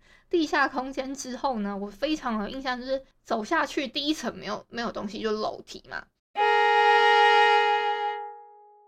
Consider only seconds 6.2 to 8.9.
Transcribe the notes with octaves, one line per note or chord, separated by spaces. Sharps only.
G#4 A#4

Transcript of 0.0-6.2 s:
地下空间之后呢，我非常有印象，就是走下去第一层没有没有东西，就楼梯嘛。